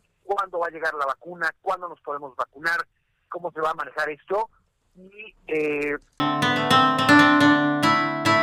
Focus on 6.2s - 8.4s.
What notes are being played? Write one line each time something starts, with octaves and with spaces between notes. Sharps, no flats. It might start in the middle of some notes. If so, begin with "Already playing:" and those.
Already playing: D3 A3 C4
B3
A3
C4
A3 C4
D4
C4
D3 D4
A3 E4
A3 E4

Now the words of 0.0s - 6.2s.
cuándo va a llegar la vacuna, cuándo nos podemos vacunar, cómo se va a manejar esto. Y eh,